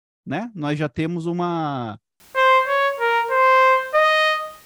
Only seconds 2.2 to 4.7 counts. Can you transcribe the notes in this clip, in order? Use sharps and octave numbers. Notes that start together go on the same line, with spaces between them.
C5
C#5
A#4
C5
D#5